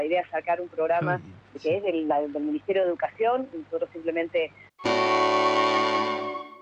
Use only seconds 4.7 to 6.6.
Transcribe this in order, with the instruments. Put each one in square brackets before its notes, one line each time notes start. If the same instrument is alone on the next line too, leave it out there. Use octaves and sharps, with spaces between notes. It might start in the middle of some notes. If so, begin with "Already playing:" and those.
[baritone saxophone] A2 [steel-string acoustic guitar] D4 F#4 D5 [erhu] C#6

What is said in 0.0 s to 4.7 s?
idea es sacar un programa que es del, la- del Ministerio de Educación, nosotros simplemente